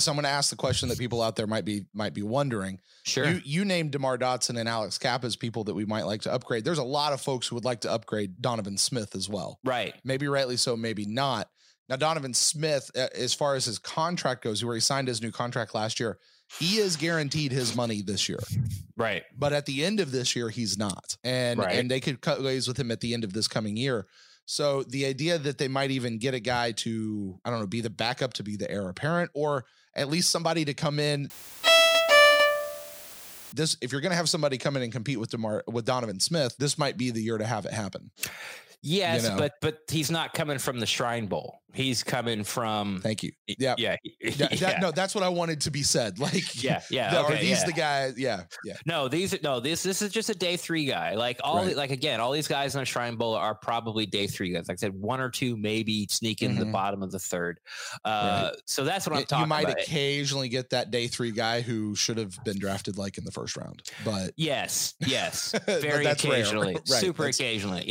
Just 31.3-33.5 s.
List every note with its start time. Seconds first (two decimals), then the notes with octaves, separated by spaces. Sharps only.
31.64 E5
32.09 D5